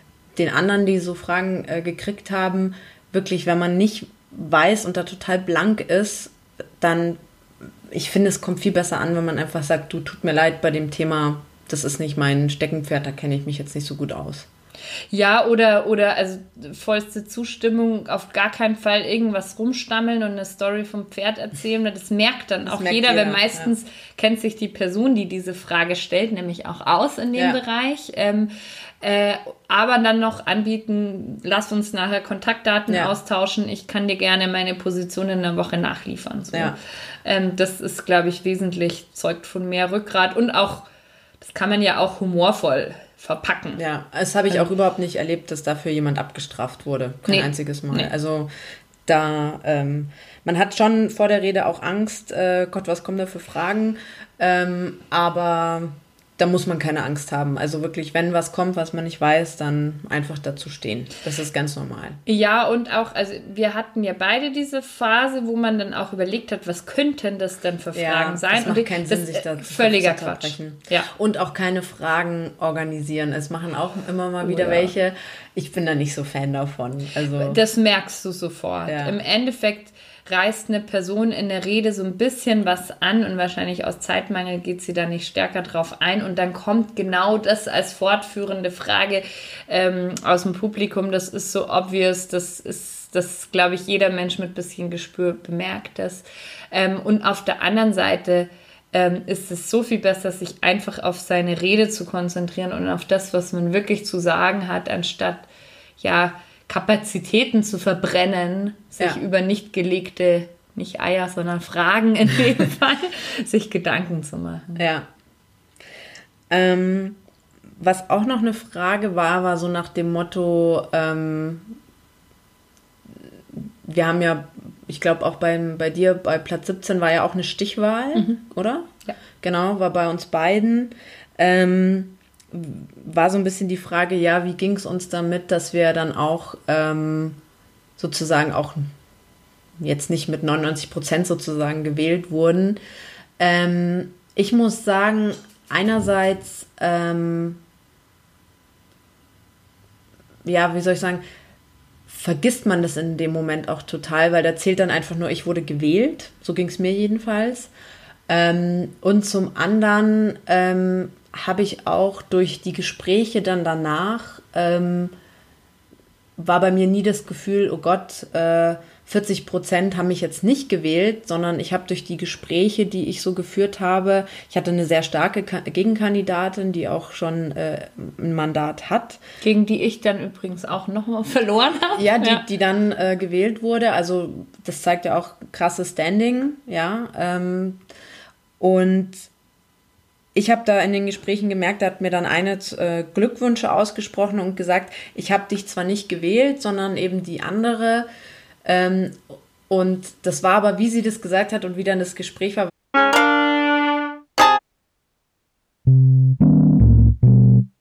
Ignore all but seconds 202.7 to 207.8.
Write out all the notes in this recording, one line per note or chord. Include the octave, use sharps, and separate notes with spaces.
G#2 C#4
D4 A#4 F5
C3 G#4 A5
C3
D#3 G3 B3 C#4
C2 A2 G3 A#3
B2 G3